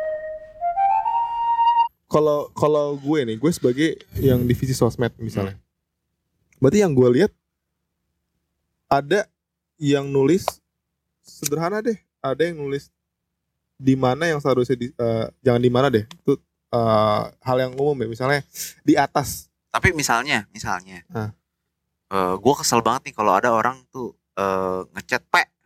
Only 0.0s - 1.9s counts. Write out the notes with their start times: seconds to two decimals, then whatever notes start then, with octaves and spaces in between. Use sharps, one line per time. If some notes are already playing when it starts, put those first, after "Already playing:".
Already playing: D#5
0.61 F5
0.75 G5
0.90 A5
1.04 A#5